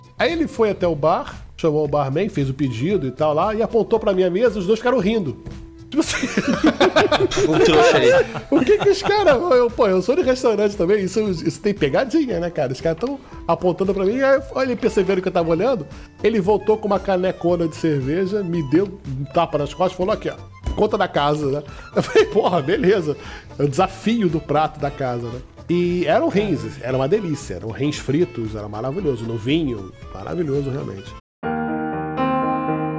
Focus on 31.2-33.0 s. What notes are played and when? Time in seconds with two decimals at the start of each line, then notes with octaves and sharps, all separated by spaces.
31.43 D#2 A#3
31.68 D#3
31.93 D#2
32.17 D#2 C4
32.42 D#3
32.68 D#3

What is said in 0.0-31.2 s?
Aí ele foi até o bar, chamou o barman, fez o pedido e tal lá, e apontou pra minha mesa, os dois ficaram rindo. Tipo assim. Um trouxa ali. O que que os caras. Eu, pô, eu sou de restaurante também, isso, isso tem pegadinha, né, cara? Os caras estão apontando pra mim, aí ele percebendo que eu tava olhando, ele voltou com uma canecona de cerveja, me deu um tapa nas costas e falou: aqui, ó, conta da casa, né? Eu falei, porra, beleza. É o desafio do prato da casa, né? E eram rins, era uma delícia, eram rins fritos, era maravilhoso, no vinho, maravilhoso realmente.